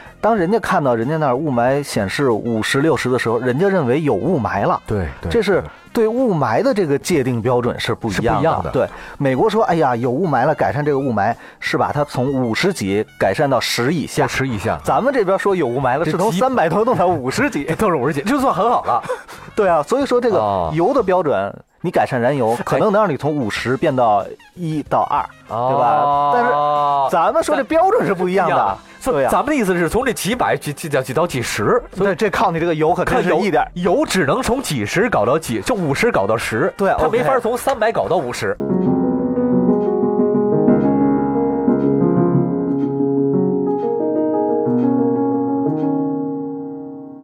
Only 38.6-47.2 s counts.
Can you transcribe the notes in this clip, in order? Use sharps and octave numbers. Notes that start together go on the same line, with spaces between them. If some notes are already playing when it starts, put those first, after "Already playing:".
Already playing: C#2
F#3
F2
B3
B3
B3
F#3
G#3
F#4
G#3
G#3
G#3
D#3
C#2
C#4
C#4
C#4
A#3
A#3
C#2
C#3
F3
F3
F3
C#3
C#3
C#3
C#3
C#3
F#3
C#3
G#4
A#3
D#4
D#4
G#4
A#3
B2
C#4
A#3
C#4
A#3
C#4
D#3
C#4